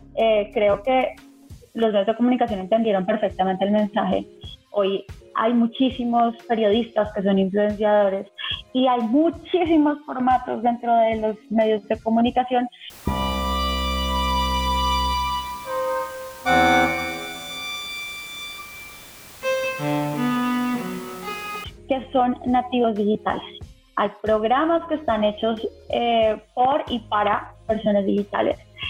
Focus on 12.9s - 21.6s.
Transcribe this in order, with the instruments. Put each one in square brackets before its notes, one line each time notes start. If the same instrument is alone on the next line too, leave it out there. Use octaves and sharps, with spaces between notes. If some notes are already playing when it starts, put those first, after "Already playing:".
[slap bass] C2 [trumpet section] B5 D6
[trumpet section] D#4 C5
[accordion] E2 C4 F#5 D6
D6
[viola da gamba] C5
D3
B3
F#3
G#4